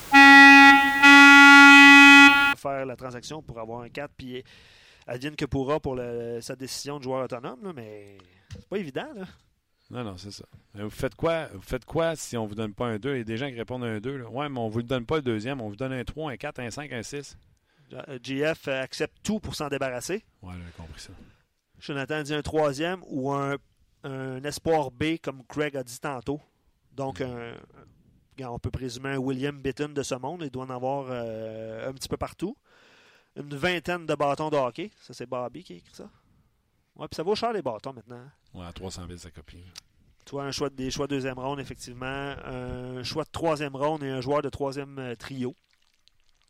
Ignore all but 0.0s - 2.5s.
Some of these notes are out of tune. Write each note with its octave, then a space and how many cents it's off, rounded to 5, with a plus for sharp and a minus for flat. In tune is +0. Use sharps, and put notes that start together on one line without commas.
C#4 +0
C#4 +25